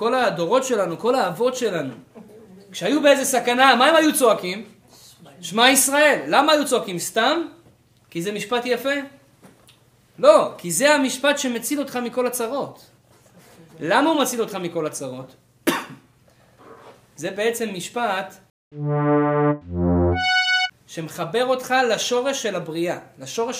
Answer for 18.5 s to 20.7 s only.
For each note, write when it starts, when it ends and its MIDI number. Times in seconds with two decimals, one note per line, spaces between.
18.74 19.51 50
19.63 20.12 41
20.13 20.65 78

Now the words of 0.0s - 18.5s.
כל הדורות שלנו, כל האבות שלנו, כשהיו באיזה סכנה, מה הם היו צועקים? שמע ישראל. למה היו צועקים? סתם? כי זה משפט יפה? לא, כי זה המשפט שמציל אותך מכל הצרות. למה הוא מציל אותך מכל הצרות? זה בעצם משפט